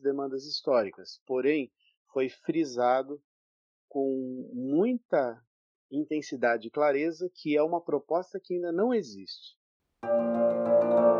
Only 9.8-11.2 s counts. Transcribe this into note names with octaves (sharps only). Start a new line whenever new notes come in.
A#2 G4
F3
A#2 F4
F3
A#2 E4
F3 D4
A#3
A#2 A3